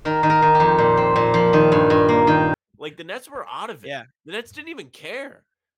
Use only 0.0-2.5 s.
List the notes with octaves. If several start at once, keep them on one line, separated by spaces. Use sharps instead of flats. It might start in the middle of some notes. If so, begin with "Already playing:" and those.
D#3 A#4
D#3
A#4
D#3
G4
F2
A#2
C4
A#2
F3
D#3
G2
G2
A#3
D#3 G5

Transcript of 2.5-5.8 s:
Like the Nets were out of it. Yeah. The Nets didn't even care.